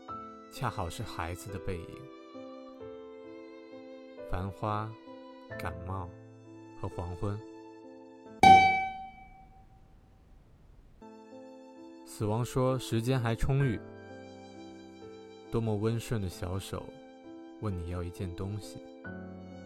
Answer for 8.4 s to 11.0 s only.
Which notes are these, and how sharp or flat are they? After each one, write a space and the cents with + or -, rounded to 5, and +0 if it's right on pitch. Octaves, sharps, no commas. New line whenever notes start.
G5 -40